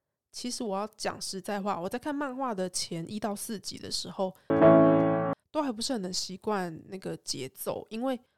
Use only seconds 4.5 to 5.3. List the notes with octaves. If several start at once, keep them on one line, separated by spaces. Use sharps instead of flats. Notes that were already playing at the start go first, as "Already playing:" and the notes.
Already playing: A2 E3 A3 C#4 E4
A2 E3 A3 C#4 E4